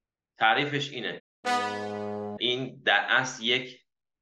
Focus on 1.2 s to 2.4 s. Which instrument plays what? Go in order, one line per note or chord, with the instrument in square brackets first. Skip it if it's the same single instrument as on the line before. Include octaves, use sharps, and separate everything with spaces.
[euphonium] G#2 [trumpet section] B3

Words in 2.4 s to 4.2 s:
این در اصل یک